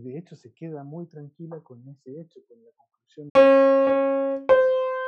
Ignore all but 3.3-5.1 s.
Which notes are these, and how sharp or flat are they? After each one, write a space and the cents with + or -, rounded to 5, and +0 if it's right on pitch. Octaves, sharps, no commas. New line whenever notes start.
C#4 -35
C#4 -25
C5 -20